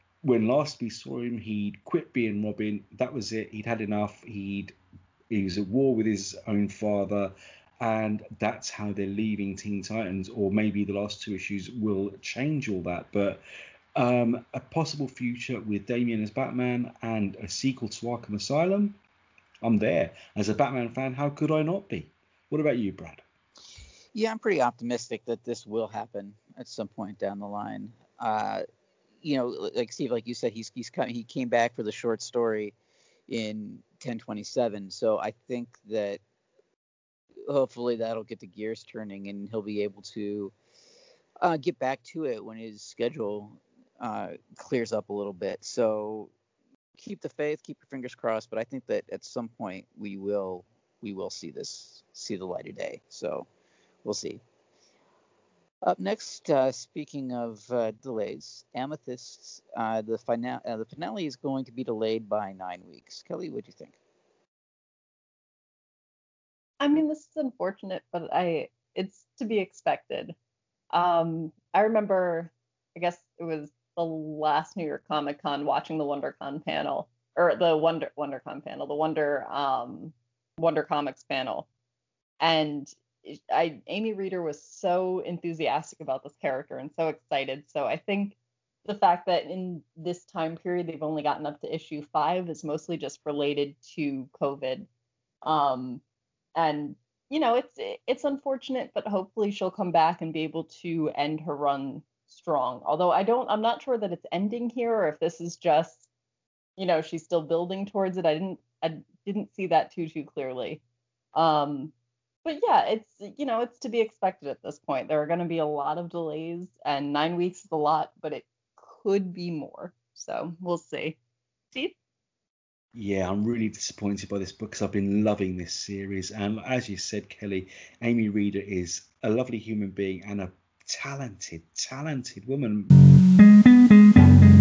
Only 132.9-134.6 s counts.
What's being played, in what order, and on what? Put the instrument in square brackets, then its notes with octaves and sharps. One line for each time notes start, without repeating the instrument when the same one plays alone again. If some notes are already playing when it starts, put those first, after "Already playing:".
Already playing: [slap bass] F#2 C#3 F#3
G#3
B3
G#3
F#2 C#3 B3
G#3